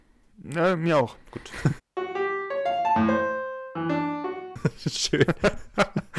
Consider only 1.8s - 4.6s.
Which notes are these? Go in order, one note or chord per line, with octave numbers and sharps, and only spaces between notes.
F#4
G4
C#5
F5
A5
A2
C5
E3
D4
F#4